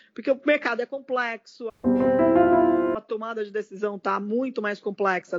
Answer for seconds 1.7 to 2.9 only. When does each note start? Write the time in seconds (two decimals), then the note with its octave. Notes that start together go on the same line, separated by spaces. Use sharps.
1.83 E2 B2 G3 C4
2.00 C4
2.19 E4
2.35 F4
2.53 E4